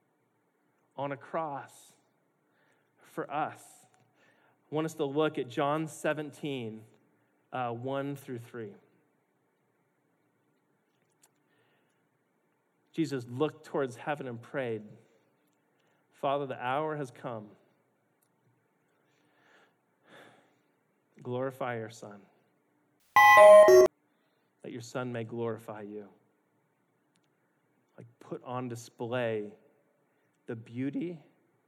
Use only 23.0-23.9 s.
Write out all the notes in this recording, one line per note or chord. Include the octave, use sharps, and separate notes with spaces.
G#5 C6 B6
D#5
F#4